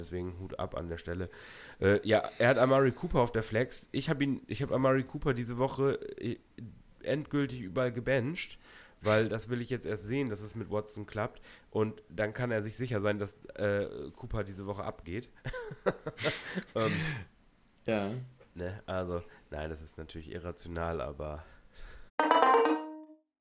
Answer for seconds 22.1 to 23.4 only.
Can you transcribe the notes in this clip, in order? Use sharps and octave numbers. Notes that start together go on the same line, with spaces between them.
D#4
E4
C4
A#4
D#4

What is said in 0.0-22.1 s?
Deswegen Hut ab an der Stelle. Äh, ja, er hat Amari Cooper auf der Flex. Ich habe ihn, ich habe Amari Cooper diese Woche äh, endgültig überall gebencht, weil das will ich jetzt erst sehen, dass es mit Watson klappt. Und dann kann er sich sicher sein, dass äh, Cooper diese Woche abgeht. ähm, ja. Ne? Also, nein, das ist natürlich irrational, aber